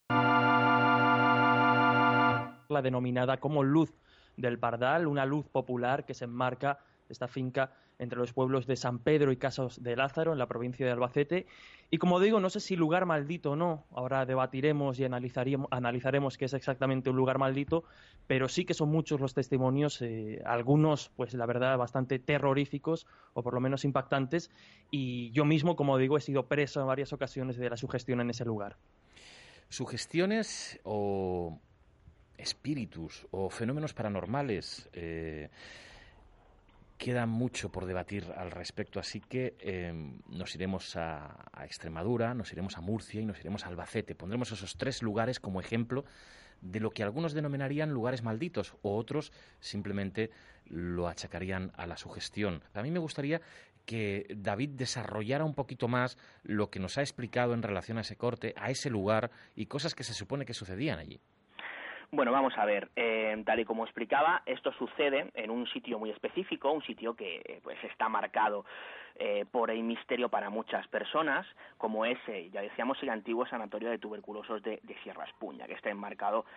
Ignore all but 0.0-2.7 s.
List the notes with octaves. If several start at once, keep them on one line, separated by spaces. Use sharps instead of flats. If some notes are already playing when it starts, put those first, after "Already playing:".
B2 D4 F5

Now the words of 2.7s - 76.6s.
la denominada como luz del Pardal, una luz popular que se enmarca esta finca entre los pueblos de San Pedro y Casos de Lázaro, en la provincia de Albacete. Y como digo, no sé si lugar maldito o no, ahora debatiremos y analizaremos, analizaremos qué es exactamente un lugar maldito, pero sí que son muchos los testimonios, eh, algunos, pues la verdad, bastante terroríficos o por lo menos impactantes, y yo mismo, como digo, he sido preso en varias ocasiones de la sugestión en ese lugar. Sugestiones o espíritus o fenómenos paranormales. Eh, Queda mucho por debatir al respecto, así que em, nos iremos a, Extremadura, nos iremos a Murcia y nos iremos a Albacete. Pondremos esos tres lugares como ejemplo de lo que algunos denominarían lugares malditos o otros simplemente lo achacarían a la sugestión. A mí me gustaría que David desarrollara un poquito más lo que nos ha explicado en relación a ese corte, a ese lugar y cosas que se supone que sucedían allí. Bueno, vamos a ver. Eh, tal y como explicaba, esto sucede en un sitio muy específico, un sitio que eh, pues está marcado eh, por el misterio para muchas personas, como ese, ya decíamos, el antiguo sanatorio de tuberculosos de, de Sierra Espuña, que está enmarcado